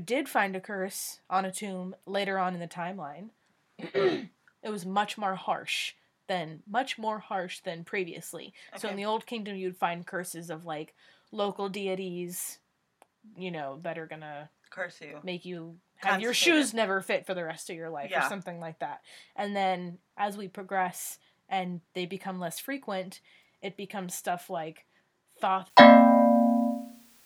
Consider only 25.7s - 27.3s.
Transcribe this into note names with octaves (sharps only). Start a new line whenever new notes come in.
A#3 C4 D5 F5 G5 B5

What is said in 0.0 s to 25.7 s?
did find a curse on a tomb later on in the timeline, it was much more harsh than much more harsh than previously. So in the old kingdom you'd find curses of like local deities, you know, that are gonna Curse you. make you have your shoes never fit for the rest of your life Yeah. or something like that. And then as we progress and they become less frequent, it becomes stuff like Thoth